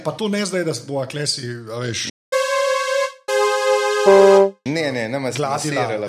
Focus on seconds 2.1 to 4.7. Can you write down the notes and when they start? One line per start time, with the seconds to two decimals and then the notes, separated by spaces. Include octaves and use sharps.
2.32 C5 C#5
3.28 G#4 C5
4.06 G3